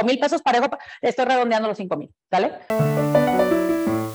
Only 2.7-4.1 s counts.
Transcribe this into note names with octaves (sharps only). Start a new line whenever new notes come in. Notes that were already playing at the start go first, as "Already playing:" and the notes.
Already playing: A3 E5
D3
D4
B3 D5
F#5
F#3
D5
E4
E4
A2